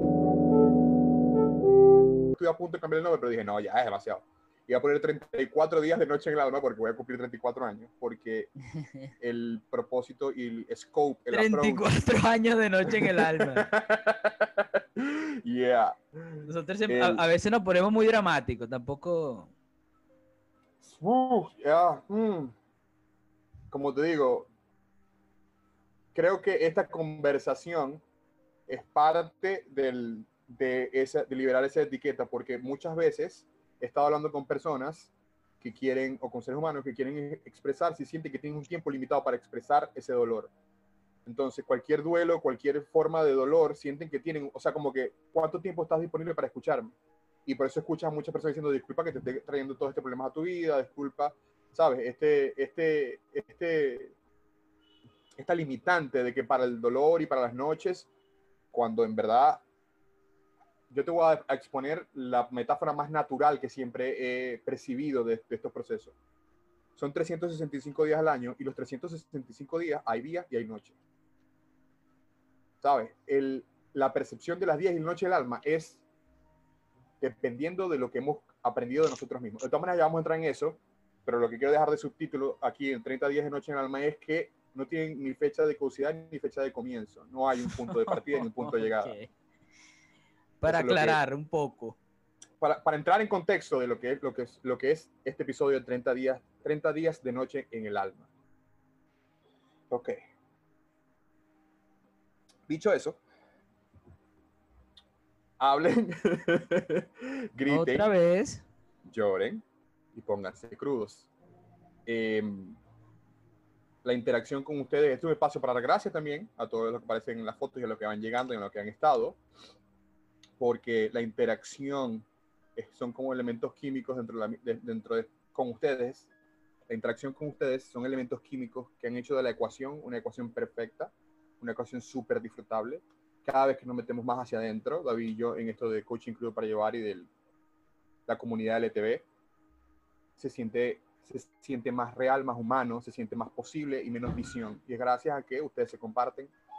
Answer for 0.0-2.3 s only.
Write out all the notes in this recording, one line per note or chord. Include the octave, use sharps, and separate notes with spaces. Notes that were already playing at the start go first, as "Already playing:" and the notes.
Already playing: E2 D3 F#3 B3
F#4
A4
B4
A4
C2 C3 E3 G4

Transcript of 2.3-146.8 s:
estuve a punto de cambiar el nombre, pero dije, no, ya es demasiado. Iba a poner 34 días de noche en el alma porque voy a cumplir 34 años, porque el propósito y el scope, el approach- 34 años de noche en el alma. yeah. Nosotros El- a, a veces nos ponemos muy dramáticos, tampoco. Uh, yeah, mm. Como te digo, creo que esta conversación es parte del, de, esa, de liberar esa etiqueta, porque muchas veces he estado hablando con personas que quieren, o con seres humanos que quieren expresarse y sienten que tienen un tiempo limitado para expresar ese dolor. Entonces, cualquier duelo, cualquier forma de dolor, sienten que tienen, o sea, como que, ¿cuánto tiempo estás disponible para escucharme? Y por eso escuchas a muchas personas diciendo, disculpa que te esté trayendo todo este problema a tu vida, disculpa, ¿sabes? Este, este, este, esta limitante de que para el dolor y para las noches, cuando en verdad yo te voy a, exponer la metáfora más natural que siempre he percibido de, de estos procesos. Son 365 días al año y los 365 días hay días y hay noches. ¿Sabes? El, la percepción de las días y noches del alma es dependiendo de lo que hemos aprendido de nosotros mismos. De todas maneras, ya vamos a entrar en eso, pero lo que quiero dejar de subtítulo aquí en 30 días de noche en el alma es que no tienen ni fecha de caducidad ni fecha de comienzo. No hay un punto de partida ni un punto de llegada. Para que- aclarar un poco. Para, para entrar en contexto de lo que, es, lo, que es, lo que es este episodio de 30 días, 30 días de noche en el alma. Ok. Dicho eso, hablen, griten, Otra vez. lloren y pónganse crudos. Em, la interacción con ustedes, esto es un espacio para dar gracias también a todos los que aparecen en las fotos y a los que van llegando y a los que han estado, porque la interacción es- son como elementos químicos dentro de, la- de- dentro de con ustedes. La interacción con ustedes son elementos químicos que han hecho de la ecuación una ecuación perfecta, una ecuación súper disfrutable. Cada vez que nos metemos más hacia adentro, David y yo, en esto de coaching club para llevar y del la comunidad LTV, se siente, se siente más real, más humano, se siente más posible y menos visión. Y es gracias a que ustedes se comparten,